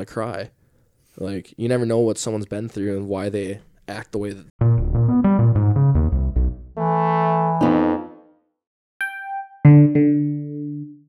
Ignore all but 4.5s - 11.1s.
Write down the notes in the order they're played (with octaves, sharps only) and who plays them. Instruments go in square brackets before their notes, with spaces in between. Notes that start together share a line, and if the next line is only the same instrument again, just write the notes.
[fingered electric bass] A#2
D1
A#2
B3
G3
A#2
G#2
C#3
D#2
C2
B1
[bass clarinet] E3 [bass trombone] A3
[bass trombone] F2 [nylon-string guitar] B3 D#4
[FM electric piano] G5
D3
D3